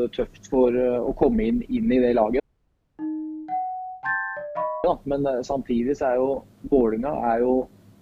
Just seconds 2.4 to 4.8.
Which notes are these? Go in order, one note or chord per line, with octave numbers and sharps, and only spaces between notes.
D#4
F#5
G5 A5 C6 G6 A6
D5
D#5 F5 B5 C#6